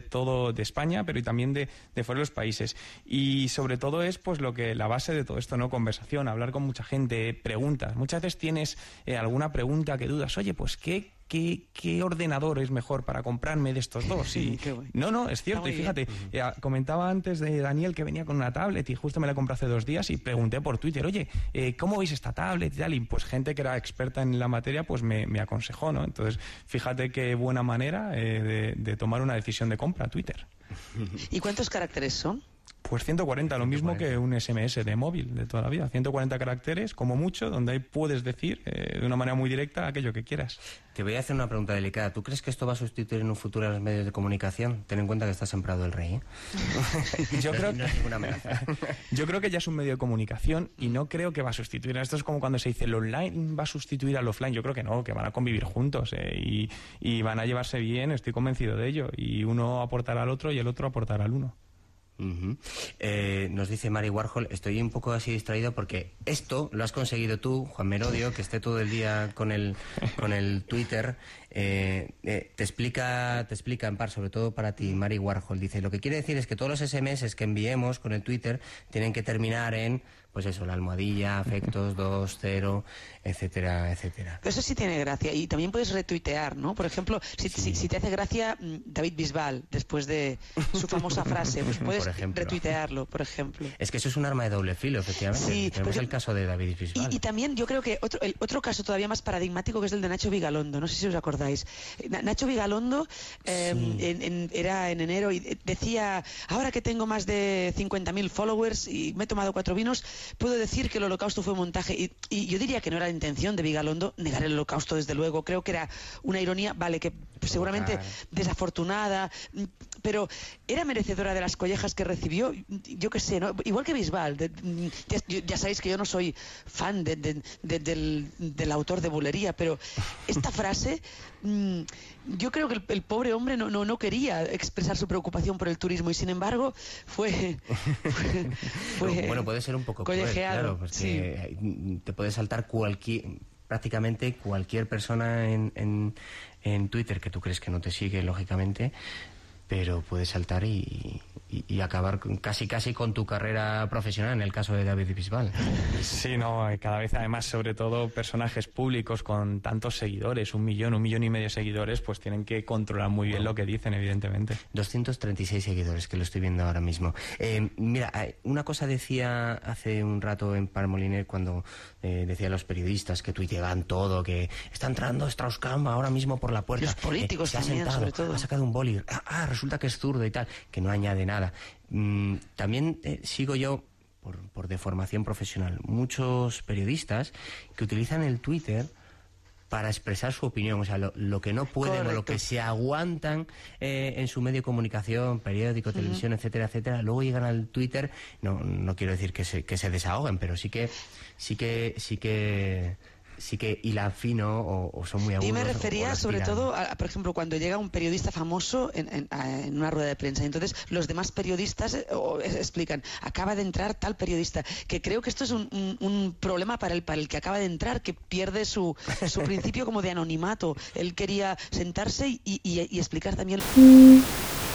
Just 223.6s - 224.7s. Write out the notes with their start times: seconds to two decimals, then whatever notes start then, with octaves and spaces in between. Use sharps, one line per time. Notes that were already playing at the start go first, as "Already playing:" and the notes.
223.76 C4